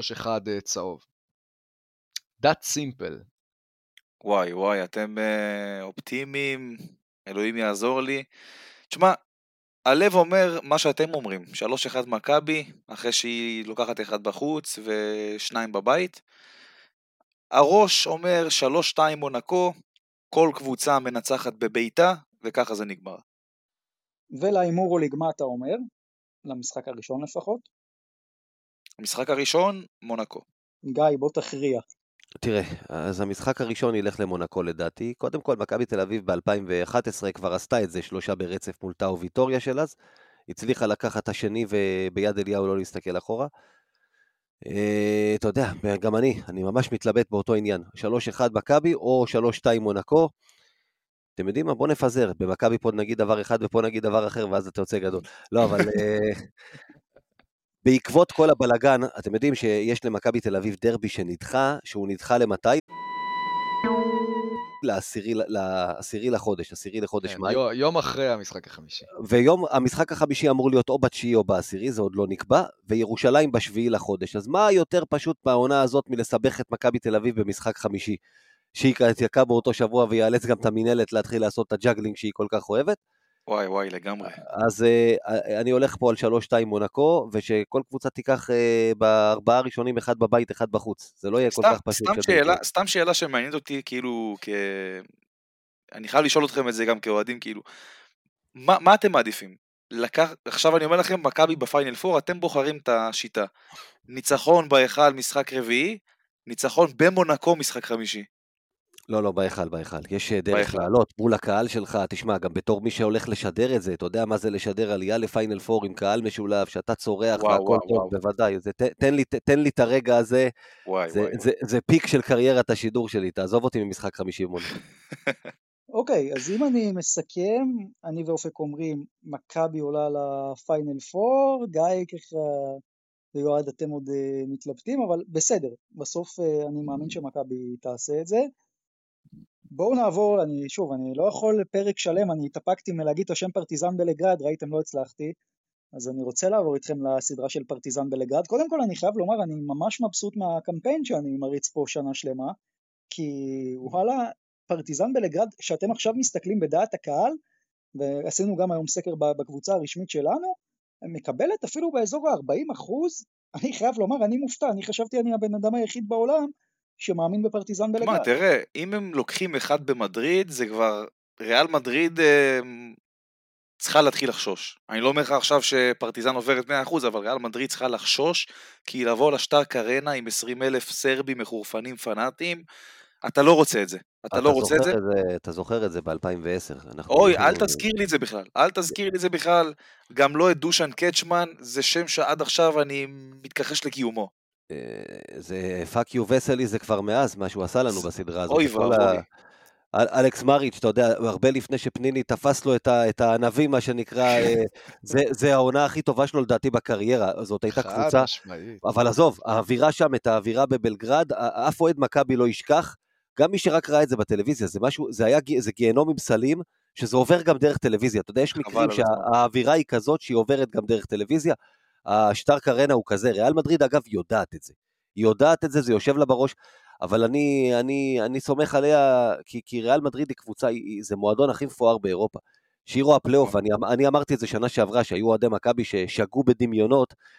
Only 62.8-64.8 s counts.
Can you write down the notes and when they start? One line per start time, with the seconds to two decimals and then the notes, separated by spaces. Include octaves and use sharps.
62.94 B5
63.84 A3 A#3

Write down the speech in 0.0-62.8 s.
3-1 אה, צהוב. That simple. וואי וואי, אתם uh, אופטימיים, אלוהים יעזור לי. תשמע, הלב אומר מה שאתם אומרים, 3-1 מכבי, אחרי שהיא לוקחת אחד בחוץ ושניים בבית. הראש אומר 3-2 מונקו, כל קבוצה מנצחת בביתה, וככה זה נגמר. ולהימור או לגמה אתה אומר? למשחק הראשון לפחות? המשחק הראשון, מונקו. גיא, בוא תכריע. תראה, אז המשחק הראשון ילך למונקו לדעתי. קודם כל, מכבי תל אביב ב-2011 כבר עשתה את זה שלושה ברצף מול טאו ויטוריה של אז. הצליחה לקחת את השני וביד אליהו לא להסתכל אחורה. אה, אתה יודע, גם אני, אני ממש מתלבט באותו עניין. 3-1 מכבי או 3-2 מונקו. אתם יודעים מה? בואו נפזר. במכבי פה נגיד דבר אחד ופה נגיד דבר אחר, ואז אתה יוצא גדול. לא, אבל אה, בעקבות כל הבלגן, אתם יודעים שיש למכבי תל אביב דרבי שנדחה, שהוא נדחה למתי?